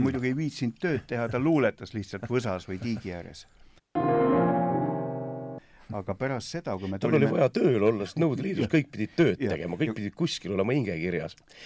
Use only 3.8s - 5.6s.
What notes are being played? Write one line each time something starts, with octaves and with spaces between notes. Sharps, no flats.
C3 D#3 F4
A#3
C4
A#2 F3 C#4
C3 D#3